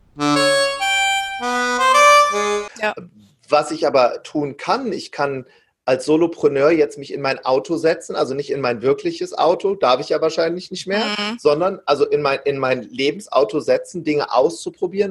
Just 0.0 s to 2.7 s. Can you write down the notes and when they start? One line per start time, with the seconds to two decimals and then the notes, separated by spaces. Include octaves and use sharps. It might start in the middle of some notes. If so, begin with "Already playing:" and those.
0.19 D3
0.36 C#5
0.81 G5
1.42 B3
1.79 C5
1.94 D5
2.33 G#3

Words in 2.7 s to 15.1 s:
Ja. Was ich aber tun kann, ich kann als Solopreneur jetzt mich in mein Auto setzen, also nicht in mein wirkliches Auto, darf ich ja wahrscheinlich nicht mehr, mhm. sondern also in mein, in mein Lebensauto setzen, Dinge auszuprobieren.